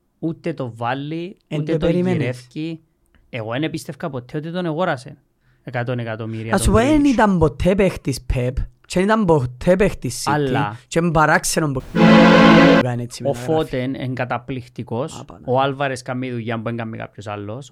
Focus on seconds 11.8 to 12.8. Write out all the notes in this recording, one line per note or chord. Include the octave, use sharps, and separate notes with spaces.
E3 F3 A3 C#4 B4 C5